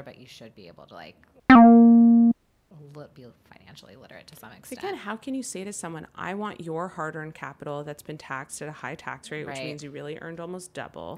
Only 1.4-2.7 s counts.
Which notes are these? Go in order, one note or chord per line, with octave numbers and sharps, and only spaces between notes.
C4
A#3